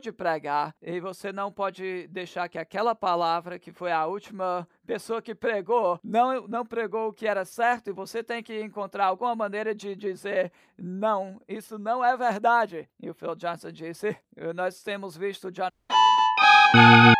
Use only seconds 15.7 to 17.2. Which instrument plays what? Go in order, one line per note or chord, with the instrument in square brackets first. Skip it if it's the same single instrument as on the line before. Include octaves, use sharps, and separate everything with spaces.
[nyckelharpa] A5 B5
[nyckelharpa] G5 G#5 [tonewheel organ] D#6
[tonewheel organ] A#2 F#5 D#6 [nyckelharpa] G#5 A5